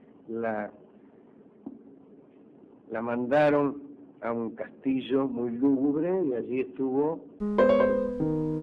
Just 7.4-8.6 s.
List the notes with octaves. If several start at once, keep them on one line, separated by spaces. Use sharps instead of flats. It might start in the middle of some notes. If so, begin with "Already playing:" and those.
Already playing: G#3
B3 C5
C#5
C5
B3
D#3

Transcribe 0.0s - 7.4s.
La, la mandaron a un castillo muy lúgubre y allí estuvo